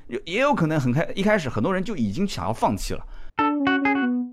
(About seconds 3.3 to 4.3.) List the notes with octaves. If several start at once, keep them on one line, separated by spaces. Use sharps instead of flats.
D4 A4
C#4
F#4
C#4 G#4
F#4
B3